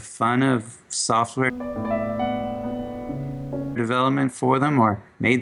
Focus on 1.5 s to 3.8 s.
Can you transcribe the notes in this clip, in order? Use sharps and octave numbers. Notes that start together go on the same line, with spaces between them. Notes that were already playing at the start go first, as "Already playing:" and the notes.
Already playing: B3
D5
A2
D5
E5
B3 F#5
B3
C#3
C#4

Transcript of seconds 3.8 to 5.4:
development for them or made